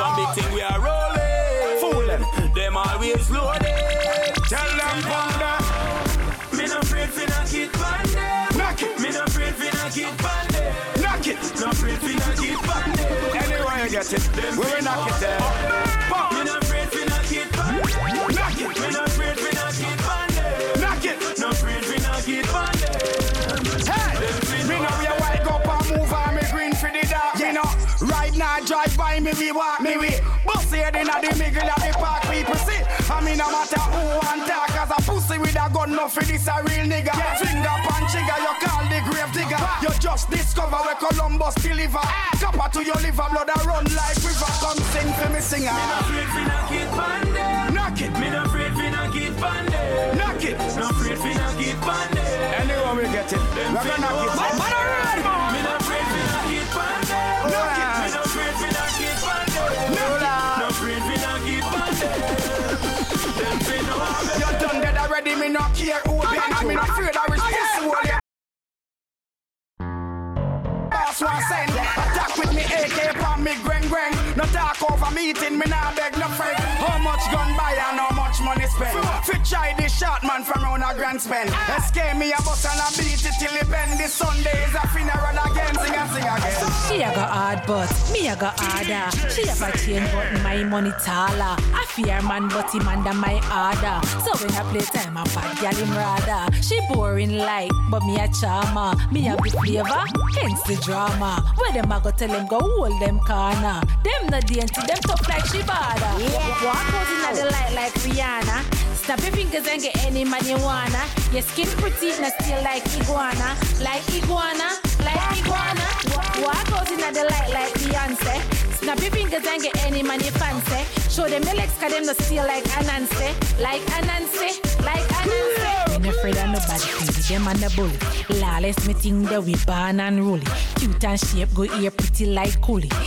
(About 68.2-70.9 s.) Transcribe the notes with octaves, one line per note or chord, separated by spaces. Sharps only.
F2
F#1
E1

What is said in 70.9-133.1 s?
boss want send? Attack with me AK upon me greng greng No talk over meeting, me not beg no friend. How much gun buy and how much money spend? Fit try this shot man from round a grand spend. Escape me a bus and I beat it till it bend. This Sunday is a She a go hard but me a go harder. She have a chain but my money taller. I fear man but him under my order. So when I play time I bad gal him rather. She boring like but me a charmer. Me a big flavor, hence the drama. Where them a go tell them go hold them corner. Them no dainty, them tough like she bada. Walk out inna the light like Rihanna. Snap your fingers and get any man you wanna. Your skin pretty, na still like iguana, like iguana, like iguana. Walk out inna the light like Beyonce. Snap your fingers and get any you fancy. Show them your legs 'cause them no still like Anansi, like Anansi, like Anansi. Ain't afraid of nobody, think them and the bully. Lawless me think that we born and rolly. Cute and shape, go ear pretty like coolie.